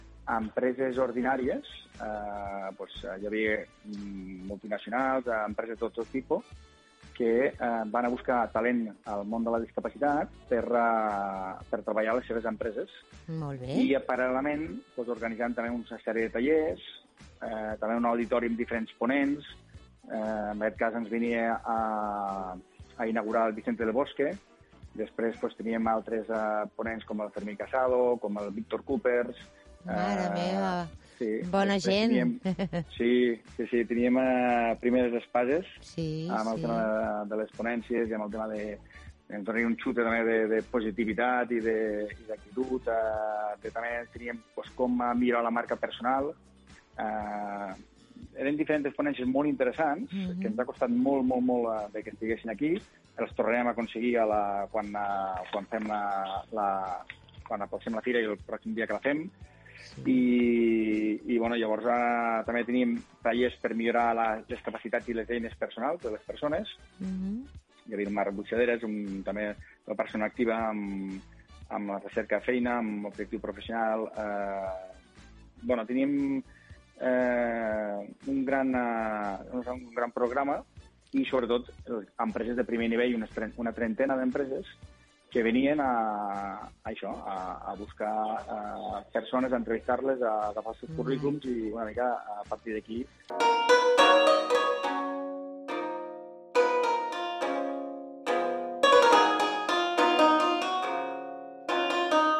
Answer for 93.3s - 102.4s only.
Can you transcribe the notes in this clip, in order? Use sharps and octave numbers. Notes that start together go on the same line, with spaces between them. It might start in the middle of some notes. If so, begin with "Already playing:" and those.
Already playing: B2 F#3 A#3 C#4
A#4
B4
F#3 A#3 D#4 C#5
D#5
B4
C#5
F#3 C#4
F3 A#3 D#4
F3 G#3 B3 D#4 B4
A#4
F4
F3 G#3 C#4
F3 G#3 B3
C#5
B4
A#4
F#3 A#3 D#4 G#4
G#4
F4
F#3 B3 D#4 F4
D#4
F4
F#4
C#3 F3 A#3
B2 F#3 C#4 F4
F4
D#4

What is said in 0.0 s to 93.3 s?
a empreses ordinàries, eh, doncs, hi havia mm, multinacionals, eh, empreses de tot, tot tipus, que eh, van a buscar talent al món de la discapacitat per, eh, per treballar a les seves empreses Molt bé. i paral·lelament doncs, organitzant també una sèrie de tallers, eh, també un auditori amb diferents ponents. Eh, en aquest cas ens venia a, a inaugurar el Vicente del Bosque. Després doncs, teníem altres eh, ponents com el Fermín Casado, com el Víctor Coopers. Mare meva. Sí. Bona Després gent. Teníem, sí, sí, sí, teníem eh, primeres espases Sí, amb el sí. tema de, de les ponències i amb el tema de, ens donaria un xute també de, de positivitat i d'actitud. Eh, de, també teníem pues, com a millorar la marca personal. Eh, eren diferents ponències molt interessants, Mhm. que ens ha costat molt, molt, molt eh, de que estiguessin aquí. Els tornarem a aconseguir a la, quan, eh, quan fem la, la, quan aproxim la fira i el pròxim dia que la fem. I, i bueno, llavors eh, també tenim tallers per millorar la, les capacitats i les eines personals de les persones. Mhm. Hi havia Marc Butxaderes, un, també una persona activa amb, amb la recerca de feina, amb objectiu professional. Eh, bueno, teníem eh, un, gran, eh, un gran programa i sobretot eh, empreses de primer nivell, tre- una trentena d'empreses que venien a, a això, a, a buscar a persones, a entrevistar-les, a agafar els seus Mm. currículums i una mica a partir d'aquí